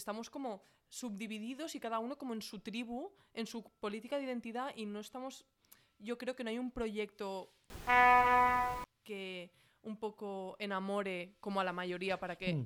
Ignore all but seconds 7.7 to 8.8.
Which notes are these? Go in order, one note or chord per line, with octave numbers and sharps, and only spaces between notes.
B3
B3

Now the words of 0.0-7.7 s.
Estamos como subdivididos y cada uno como en su tribu, en su política de identidad y no estamos... Yo creo que no hay un proyecto